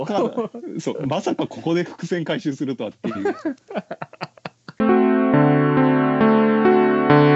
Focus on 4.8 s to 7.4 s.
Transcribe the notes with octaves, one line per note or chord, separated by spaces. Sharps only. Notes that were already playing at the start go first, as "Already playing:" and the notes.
Already playing: A3 C4
F#4
D3
C4
A3
F#4
D3